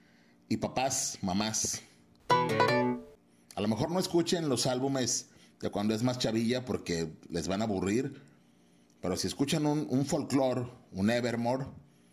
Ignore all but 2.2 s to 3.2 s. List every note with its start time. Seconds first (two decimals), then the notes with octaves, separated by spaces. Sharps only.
2.30 B2 E3 B4
2.49 A2 D3
2.60 B4
2.68 B2 D5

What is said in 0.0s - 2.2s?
Y papás, mamás,